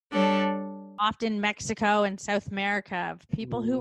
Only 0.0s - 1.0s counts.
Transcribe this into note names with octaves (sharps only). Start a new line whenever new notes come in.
G3 D4 A4 C#5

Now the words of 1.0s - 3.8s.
often Mexico and South America of people who Mhm.